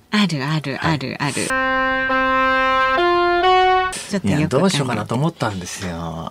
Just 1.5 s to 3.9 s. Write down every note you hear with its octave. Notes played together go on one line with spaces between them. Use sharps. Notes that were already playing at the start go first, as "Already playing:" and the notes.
Already playing: C4
C4
F4
F#4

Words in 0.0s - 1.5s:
はいはい、あるあるあるある。